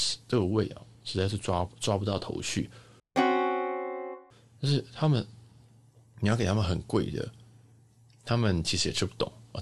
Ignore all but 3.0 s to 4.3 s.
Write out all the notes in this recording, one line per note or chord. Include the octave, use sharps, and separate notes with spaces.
C4 C#4 F#4